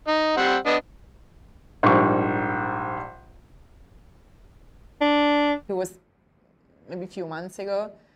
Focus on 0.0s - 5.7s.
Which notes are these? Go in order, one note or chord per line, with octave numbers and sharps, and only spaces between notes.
D#4
G3 C4 F#5
B3 D4 D#5
A#1 G#2 G3 C#6
D4